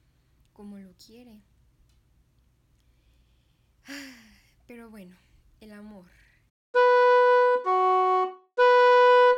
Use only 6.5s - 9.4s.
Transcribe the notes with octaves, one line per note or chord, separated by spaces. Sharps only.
B4
F#4
B4